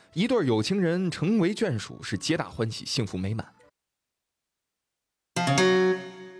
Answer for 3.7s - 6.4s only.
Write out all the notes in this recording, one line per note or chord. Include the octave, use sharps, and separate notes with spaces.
F3
C#3
F#3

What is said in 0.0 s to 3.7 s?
一对有情人成为眷属，是皆大欢喜，幸福美满。